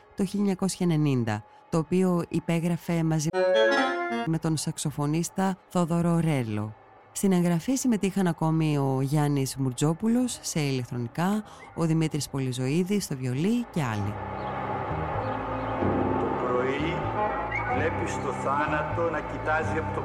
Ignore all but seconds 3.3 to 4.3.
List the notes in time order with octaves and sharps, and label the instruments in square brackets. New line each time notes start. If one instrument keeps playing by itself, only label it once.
[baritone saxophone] F#3 [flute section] C#5
[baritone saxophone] A3
[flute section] F4
[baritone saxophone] C#4
C4
[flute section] F5
[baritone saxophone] A#3